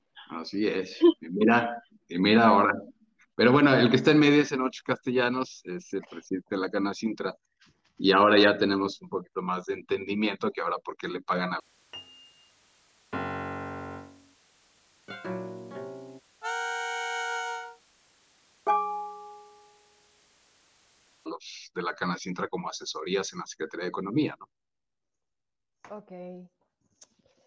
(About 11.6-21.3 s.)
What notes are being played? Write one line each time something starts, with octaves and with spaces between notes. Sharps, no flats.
F7
F#1
C5 F5 F#5
A#2 F#3 D4 E4
C3 C#4
A#4 F#5 G5
G#4 G#5 D6